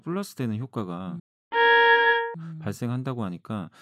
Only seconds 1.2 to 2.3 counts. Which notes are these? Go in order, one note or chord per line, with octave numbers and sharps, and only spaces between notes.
A#4 G#6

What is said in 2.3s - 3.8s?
음. 발생한다고 하니까